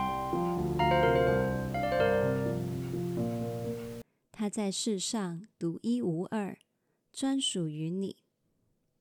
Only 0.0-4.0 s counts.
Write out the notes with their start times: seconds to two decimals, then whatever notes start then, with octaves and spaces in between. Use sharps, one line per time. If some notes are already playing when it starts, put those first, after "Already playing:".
Already playing: C2 G5 C6
0.08 G3
0.33 F3
0.56 D2
0.79 D2 F5 A#5
0.91 C5 F5
1.03 C3 A#4
1.15 C5
1.27 C2 C5
1.51 D4
1.74 D4 F5
1.83 D5
1.92 C5
1.98 G2 A#4 D5
2.22 C3
2.46 F3
2.70 C3
2.93 F3
3.17 A#2
3.41 A#3
3.64 A#3